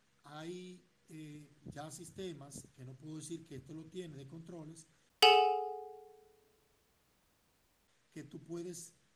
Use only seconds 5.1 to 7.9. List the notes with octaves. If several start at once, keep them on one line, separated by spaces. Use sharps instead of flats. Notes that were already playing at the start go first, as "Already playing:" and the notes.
G#4 A4 F#5 G#5 D#7 E7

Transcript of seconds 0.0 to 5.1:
hay eh, ya sistemas, que no puedo decir que esto lo tiene, de controles,